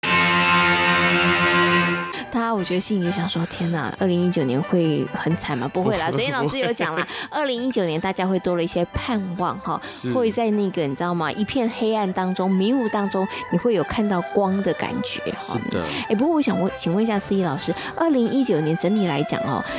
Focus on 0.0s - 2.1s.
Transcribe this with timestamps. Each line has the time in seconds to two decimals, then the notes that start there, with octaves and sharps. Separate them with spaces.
0.04 F3 A4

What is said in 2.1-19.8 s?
他我觉得心里就想说：天哪！二零一九年会很惨吗？不会啦，昨天老师有讲啦。二零一九年大家会多了一些盼望哈，会在那个你知道吗？一片黑暗当中、迷雾当中，你会有看到光的感觉哈。是的。哎，不过我想问，请问一下思怡老师，二零一九年整体来讲哦，